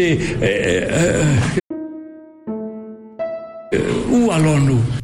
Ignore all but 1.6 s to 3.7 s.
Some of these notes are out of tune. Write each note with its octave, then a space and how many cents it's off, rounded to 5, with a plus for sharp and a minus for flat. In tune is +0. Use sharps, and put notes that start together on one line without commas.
D#4 +15
A3 -10
E5 -5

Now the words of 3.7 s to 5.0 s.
où allons-nous?